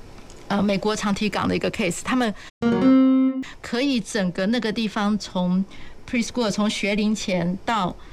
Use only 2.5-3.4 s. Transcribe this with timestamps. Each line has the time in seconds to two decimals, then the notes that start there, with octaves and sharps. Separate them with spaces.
2.62 A#3
2.72 F#3
2.81 C4